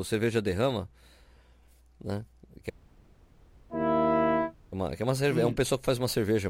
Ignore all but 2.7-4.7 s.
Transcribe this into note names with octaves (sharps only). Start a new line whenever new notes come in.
D#2 A#3 E4